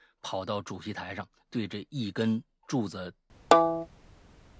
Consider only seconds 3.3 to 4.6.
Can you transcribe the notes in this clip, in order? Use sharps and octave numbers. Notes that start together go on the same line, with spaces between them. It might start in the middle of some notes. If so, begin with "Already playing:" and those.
E3